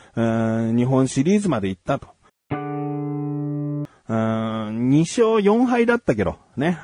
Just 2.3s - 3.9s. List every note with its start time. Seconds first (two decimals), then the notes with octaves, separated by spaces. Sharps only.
2.51 D3 G#4 F#5 D6 F#6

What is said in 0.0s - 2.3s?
うん日本シリーズまで行ったと。